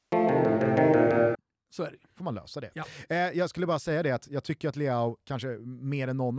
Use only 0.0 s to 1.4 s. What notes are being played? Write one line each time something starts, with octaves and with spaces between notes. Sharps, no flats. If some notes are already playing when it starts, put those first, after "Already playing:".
F3 A3
C3 D#3
A2
A2 C3
C3 D#3
A#2
A#2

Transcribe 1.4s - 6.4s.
Så är det. får man lösa det. Ja. Eh, jag skulle bara säga det att jag tycker att Leao, kanske mer än någon